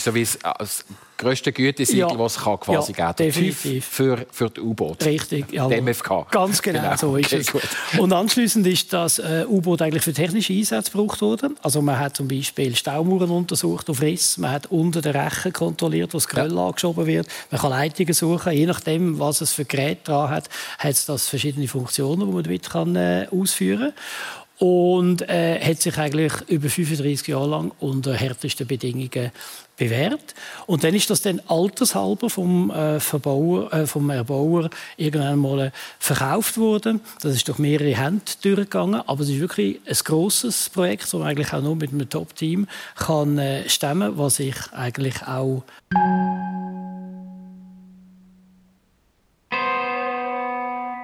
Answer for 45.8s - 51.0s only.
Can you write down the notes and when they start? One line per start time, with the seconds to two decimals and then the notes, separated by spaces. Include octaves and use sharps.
45.91 F#3 G#5 G6
49.52 B3 C5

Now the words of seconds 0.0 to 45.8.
so wie das, das grösste Gütesiegel, ja. was es kann quasi ja, geben definitiv. für, für die U-Boot. Richtig, ja. MFK. Ganz genau, genau. so ist okay, es. Gut. Und anschließend ist das äh, U-Boot eigentlich für technische Einsätze gebraucht worden. Also man hat zum Beispiel Staumuhren untersucht auf Riss, man hat unter den Rechen kontrolliert, wo das Gröll ja. angeschoben wird. Man kann Leitungen suchen, je nachdem, was es für Geräte dran hat, hat es das verschiedene Funktionen, die man damit kann, äh, ausführen kann und äh, hat sich eigentlich über 35 Jahre lang unter härtesten Bedingungen bewährt. Und dann ist das dann altershalber vom, äh, Verbauer, äh, vom Erbauer irgendwann mal verkauft worden. Das ist durch mehrere Hände durchgegangen, aber es ist wirklich ein grosses Projekt, das man eigentlich auch nur mit einem Top-Team kann äh, stemmen, was ich eigentlich auch